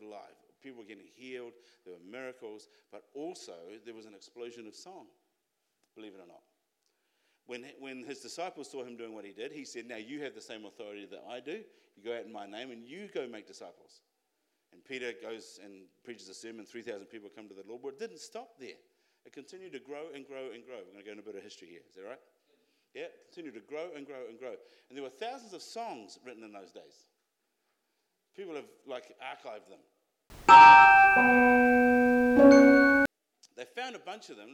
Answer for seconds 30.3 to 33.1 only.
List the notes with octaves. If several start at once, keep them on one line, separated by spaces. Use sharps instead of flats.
G4 A#5 E6 G6 D7 E7
B3
C#4 C#5
F#6 C#7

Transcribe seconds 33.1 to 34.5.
They found a bunch of them.